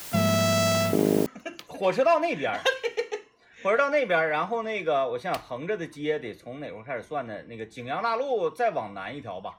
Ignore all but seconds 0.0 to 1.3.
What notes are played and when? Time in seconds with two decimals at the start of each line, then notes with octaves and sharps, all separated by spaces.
0.14 G#2 F3 G3 A#3 E5
0.92 G#1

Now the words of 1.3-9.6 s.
火车道那边儿，火车道那边，然后那个我想想横着的街得从哪块开始算呢？那个景阳大路再往南一条吧。